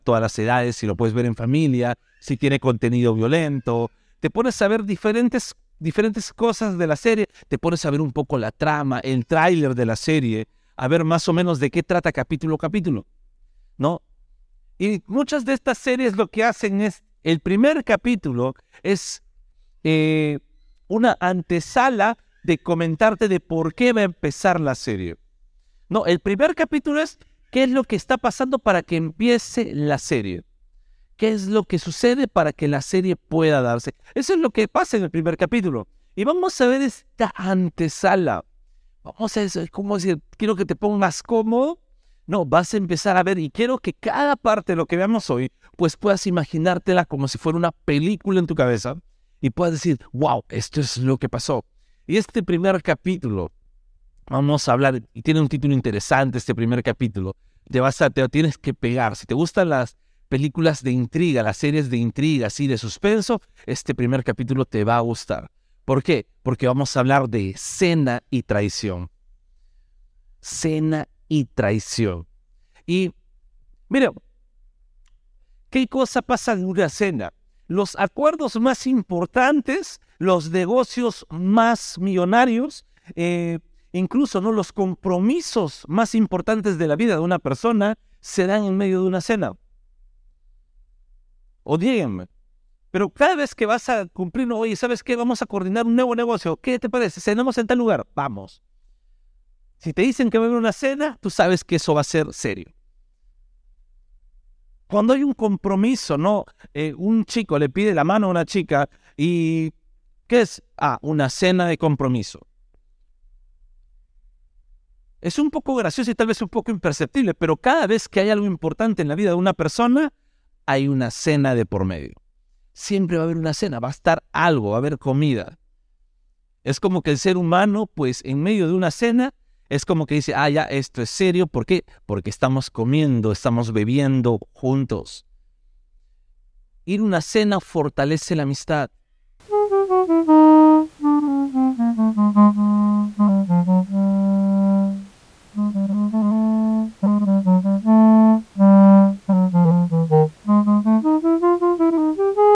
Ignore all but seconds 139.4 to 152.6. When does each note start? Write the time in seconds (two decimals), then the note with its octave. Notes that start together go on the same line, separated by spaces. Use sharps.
139.51 G#4
139.70 G4
139.89 F#4
140.07 E4
140.27 D#4
141.02 D4
141.21 D4
141.27 C#4
141.52 C4
141.78 A#3
141.96 A3
142.16 G#3
142.35 G#3
142.53 G#3
143.19 G#3
143.29 G3
143.48 F3
143.67 F#3
143.86 G3
145.56 G#3
145.74 G3
145.88 G3
145.94 G#3
146.12 A3
146.22 G#3
146.32 A3
147.03 G3
147.07 G#3
147.20 G#3
147.26 G3
147.45 F#3
147.63 G3
147.82 A3
148.58 G3
149.29 G3
149.33 F#3
149.52 F3
149.66 E3
149.71 F3
149.90 E3
150.10 D#3
150.47 G#3
150.65 G#3
150.84 A3
151.04 D#4
151.22 E4
151.41 F4
151.60 F4
151.79 E4
151.91 E4
151.98 D#4
152.17 G4
152.36 G#4